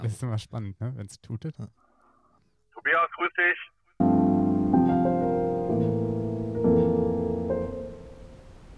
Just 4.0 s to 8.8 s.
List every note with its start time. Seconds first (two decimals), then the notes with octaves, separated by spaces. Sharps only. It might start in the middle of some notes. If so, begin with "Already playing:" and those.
Already playing: G2 F3 A3 C4 F5
4.73 C3 F3 C4 G5
4.89 F5
5.05 C5
5.21 A#4
5.69 A2 E3 A#3
6.55 A#4
6.64 F2 E3 A#3 A4
7.50 C5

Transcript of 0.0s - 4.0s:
Das ist immer spannend, ne? wenn es tutet. Tobias, grüß dich.